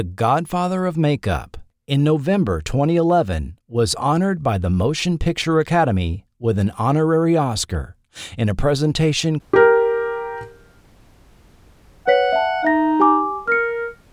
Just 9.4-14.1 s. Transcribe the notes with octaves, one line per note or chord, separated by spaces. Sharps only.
G4 A#4
B4 C#5 F#5 B6
E5 A5
D#4 E5 A#6
G4 G#5 D6
A#4 F6 C#7